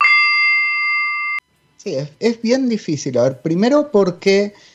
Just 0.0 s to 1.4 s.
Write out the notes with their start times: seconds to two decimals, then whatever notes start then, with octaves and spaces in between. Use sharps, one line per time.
0.01 D6 C7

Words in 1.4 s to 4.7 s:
Sí, es, bien difícil. A ver, primero porque